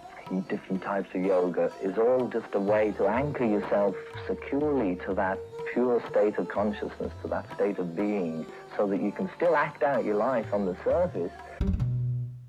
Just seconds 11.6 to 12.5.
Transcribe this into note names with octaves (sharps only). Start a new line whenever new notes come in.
G3
F2
A3
B2